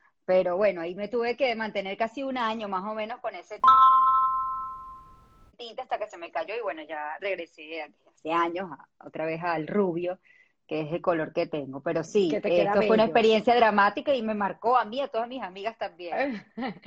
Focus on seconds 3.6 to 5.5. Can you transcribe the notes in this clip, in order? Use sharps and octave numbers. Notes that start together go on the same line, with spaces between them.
C6 E6